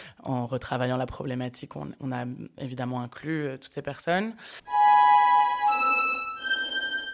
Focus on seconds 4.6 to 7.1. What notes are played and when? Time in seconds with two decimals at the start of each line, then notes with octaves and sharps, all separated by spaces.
4.70 G#5 B5
5.69 E6
6.42 G6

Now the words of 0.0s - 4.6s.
en retravaillant la problématique, on, on a évidemment inclus toutes ces personnes.